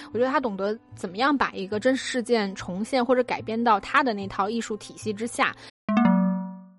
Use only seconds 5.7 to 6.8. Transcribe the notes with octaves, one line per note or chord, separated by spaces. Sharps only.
G#3
A#3
F#3